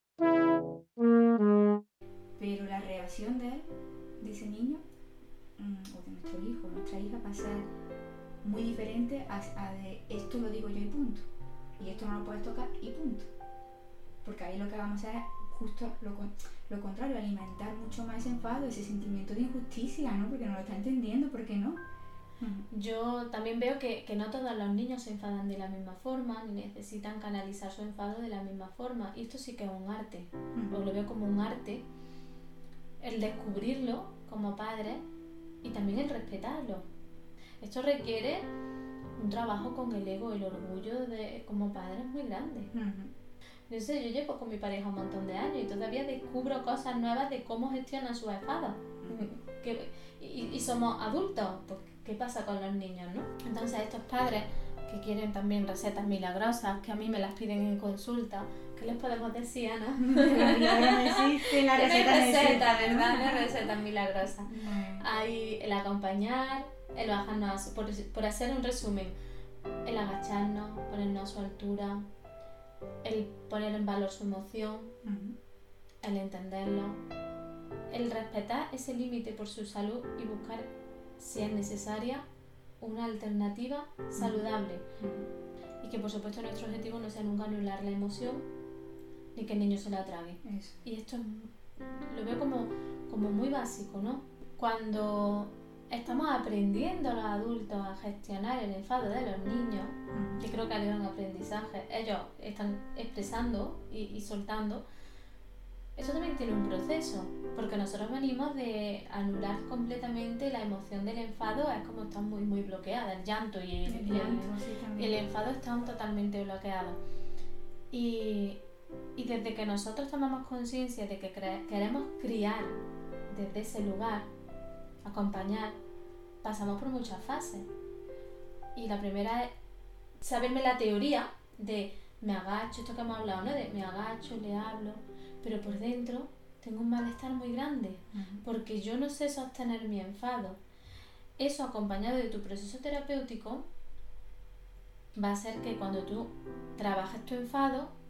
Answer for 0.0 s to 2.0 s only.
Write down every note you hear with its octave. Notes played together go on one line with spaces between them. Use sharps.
E2 C#3 E3 E4
A#3
G#3